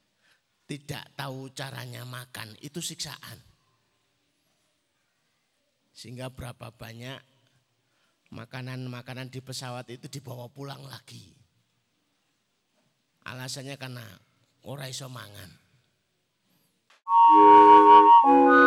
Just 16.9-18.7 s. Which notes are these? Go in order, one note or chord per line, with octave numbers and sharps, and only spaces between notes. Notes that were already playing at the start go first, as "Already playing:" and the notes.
A#5 C#6
D#4 G#4 B4
C#4 F4 B4 G#5 B5
D#6 F#6